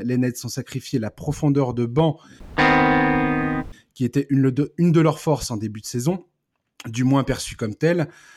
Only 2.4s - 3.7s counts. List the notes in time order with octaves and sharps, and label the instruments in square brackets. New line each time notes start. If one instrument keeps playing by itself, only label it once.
[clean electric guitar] D#3 B3 C4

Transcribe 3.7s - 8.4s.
qui était une de, une de leurs forces en début de saison, du moins perçue comme telle.